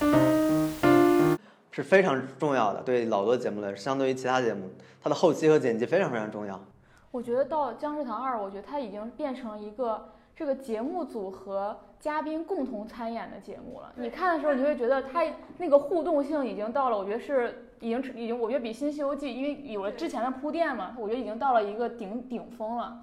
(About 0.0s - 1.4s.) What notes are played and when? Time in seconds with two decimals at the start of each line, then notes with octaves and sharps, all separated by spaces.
0.01 D4
0.13 C3 D#4
0.49 D#3
0.83 C3 D4 F4
1.19 D#3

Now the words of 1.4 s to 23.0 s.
是非常重要的，对老多节目来说，相对于其他节目，它的后期和剪辑非常非常重要。我觉得到《僵尸堂二》，我觉得它已经变成一个这个节目组和嘉宾共同参演的节目了。你看的时候，你会觉得他那个互动性已经到了，我觉得是已经已经，我觉得比《新西游记》因为有了之前的铺垫嘛，我觉得已经到了一个顶顶峰了。